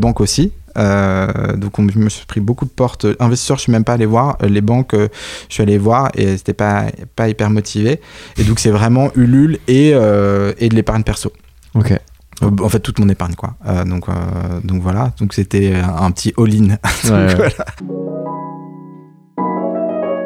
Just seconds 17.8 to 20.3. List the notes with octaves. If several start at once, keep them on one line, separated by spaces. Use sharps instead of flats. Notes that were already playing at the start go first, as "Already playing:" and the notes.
Already playing: D#3 F#3 C#4
A#4 C#5
B4 D#5
G#5 B5
F#3 A#3 D#4 G#5 B5
C#5 E5
E5
D#5
C#5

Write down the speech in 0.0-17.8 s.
banques aussi. Euh, donc on, je me suis pris beaucoup de portes. Investisseurs je suis même pas allé voir. Euh, les banques euh, je suis allé voir et c'était pas pas hyper motivé. Et donc c'est vraiment Ulule et euh, et de l'épargne perso. Ok. En fait toute mon épargne quoi Euh, donc euh, donc voilà donc c'était un, un petit all in Ouais, ouais.